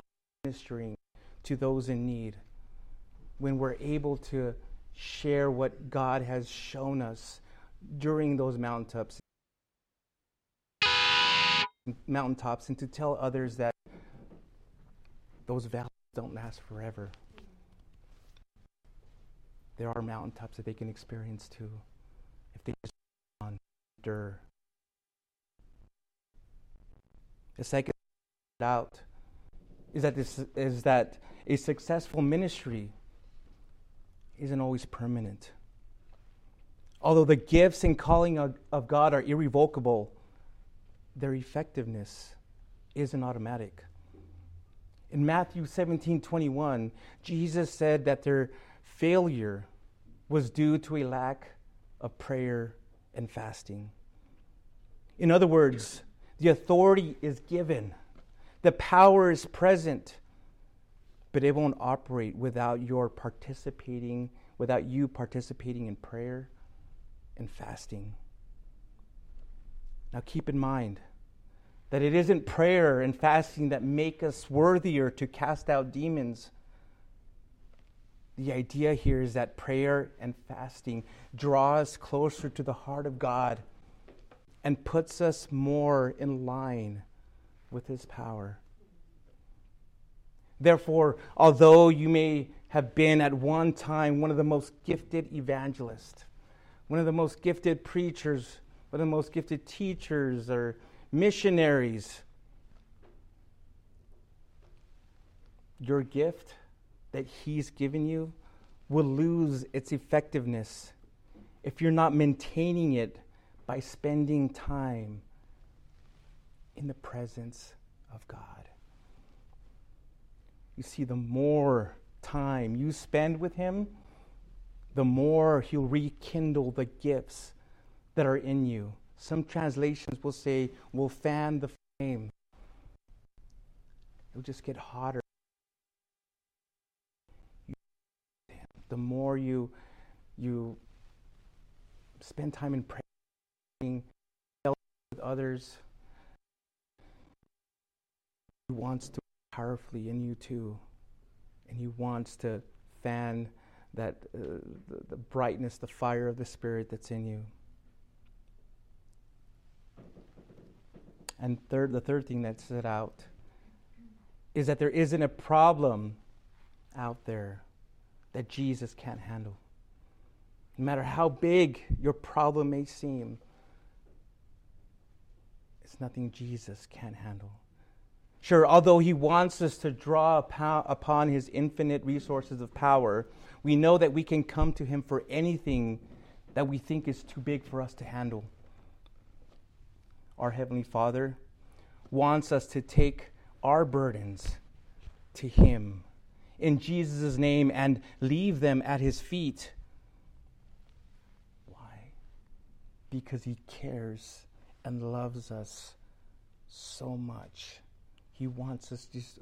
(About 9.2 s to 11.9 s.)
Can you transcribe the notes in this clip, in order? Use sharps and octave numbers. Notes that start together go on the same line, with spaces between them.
G#4 B4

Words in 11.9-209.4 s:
and mountaintops and to tell others that those valleys don't last forever. There are mountaintops that they can experience too if they just endure. The second out is that this is that a successful ministry isn't always permanent. Although the gifts and calling of, of God are irrevocable, their effectiveness isn't automatic. In Matthew 17 21, Jesus said that their failure was due to a lack of prayer and fasting. In other words, the authority is given, the power is present, but it won't operate without your participating, without you participating in prayer and fasting. Now keep in mind That it isn't prayer and fasting that make us worthier to cast out demons. The idea here is that prayer and fasting draw us closer to the heart of God and puts us more in line with His power. Therefore, although you may have been at one time one of the most gifted evangelists, one of the most gifted preachers, one of the most gifted teachers or missionaries, your gift that He's given you will lose its effectiveness if you're not maintaining it by spending time in the presence of God. You see, the more time you spend with Him, the more He'll rekindle the gifts that are in you. Some translations will say, will fan the flame. It'll just get hotter. The more you, you spend time in praying with others, He wants to powerfully in you too. And He wants to fan that uh, the, the brightness, the fire of the Spirit that's in you. And third, the third thing that stood out is that there isn't a problem out there that Jesus can't handle. No matter how big your problem may seem, it's nothing Jesus can't handle. Sure, although he wants us to draw upon his infinite resources of power, we know that we can come to him for anything that we think is too big for us to handle. Our Heavenly Father wants us to take our burdens to him in Jesus' name and leave them at his feet. Why? Because he cares and loves us so much. He wants us just